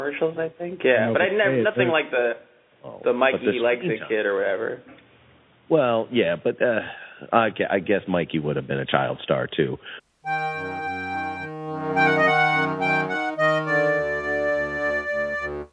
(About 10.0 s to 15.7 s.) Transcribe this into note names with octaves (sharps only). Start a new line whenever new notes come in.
D#3 G5
F#2
F#2
D#3
D#3
F#2
D#3 G5
F#5
D#5
D#3 F#5
F#2
D#3 G5
D#3 F#5
D#3 D#5
D3 D5
D2
D3
D2
D2
D2
D2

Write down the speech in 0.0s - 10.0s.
commercials I think. Yeah. No, but I never it, nothing it. like the the Mikey likes it kid or whatever. Well, yeah, but uh, I, I guess Mikey would have been a child star too.